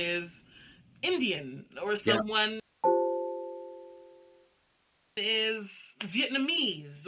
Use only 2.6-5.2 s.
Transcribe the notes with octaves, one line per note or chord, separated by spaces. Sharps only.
F4 G4 C5 A5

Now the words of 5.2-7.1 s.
is Vietnamese